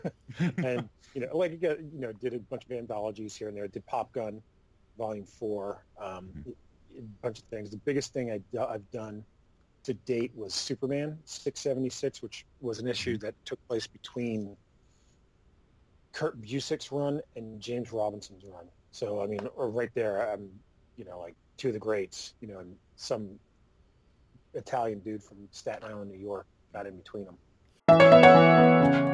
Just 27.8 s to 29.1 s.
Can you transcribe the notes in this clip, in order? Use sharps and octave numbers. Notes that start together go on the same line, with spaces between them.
E3 E5
C#5
B3 E5
C#5 F#5
E3
B3
C#3